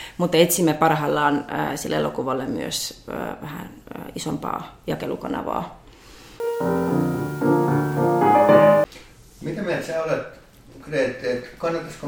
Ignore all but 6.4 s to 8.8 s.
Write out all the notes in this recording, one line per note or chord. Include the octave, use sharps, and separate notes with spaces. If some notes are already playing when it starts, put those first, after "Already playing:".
Already playing: A#4
F1
F2 D3
D2
D3 F3 A#3 D4
D2
D3 F3 A#3 D4
G#2 G#4
D5
D#3 G#3 D5
D5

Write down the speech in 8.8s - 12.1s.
Mitä mieltä sä olet, Grete, että kannattaisiko